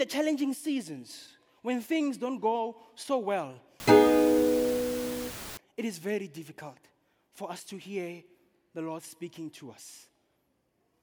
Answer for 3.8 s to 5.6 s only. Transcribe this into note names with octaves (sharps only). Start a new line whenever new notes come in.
B3 D#4 G#4